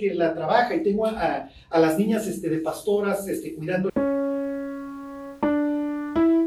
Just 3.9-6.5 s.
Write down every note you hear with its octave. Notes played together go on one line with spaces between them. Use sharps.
C#4
D4
E4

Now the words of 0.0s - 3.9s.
que la trabaja y tengo a, a- las niñas este, de pastoras este, cuidando